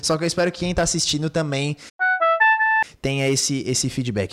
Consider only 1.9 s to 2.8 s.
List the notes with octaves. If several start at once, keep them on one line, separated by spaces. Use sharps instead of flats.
F#5
E5
A5
A5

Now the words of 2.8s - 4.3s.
tenha esse, esse feedback.